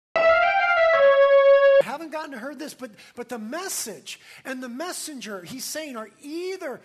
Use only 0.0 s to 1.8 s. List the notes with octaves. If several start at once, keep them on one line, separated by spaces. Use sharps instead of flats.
E5
F5
G5
F5
E5
C#5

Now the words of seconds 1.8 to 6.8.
haven't gotten to heard this, but, but the message and the messenger, he's saying, are either